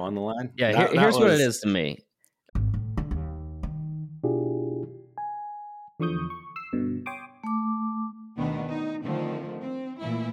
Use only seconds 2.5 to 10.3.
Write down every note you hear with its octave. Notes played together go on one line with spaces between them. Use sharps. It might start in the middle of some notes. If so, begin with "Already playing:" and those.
G#1
A2
D3
D#2
D#3
B2 D4 E4 F4 G4 G#4
G#5
E2 D3 F3 C#6 D#6 G6
C#6
E6 C7
G2 B2 D3
C#5 G5 C6 D6 D#6
A3 D6
D2 B2 D#3 B3 D4
D#4
D3 D#3 F3 A3 C4
C4
A#2 E3 A3 E4